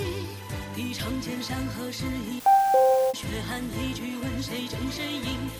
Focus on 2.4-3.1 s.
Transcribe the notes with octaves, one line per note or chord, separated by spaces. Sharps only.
G5
C5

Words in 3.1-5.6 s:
血汗一句问谁真谁赢？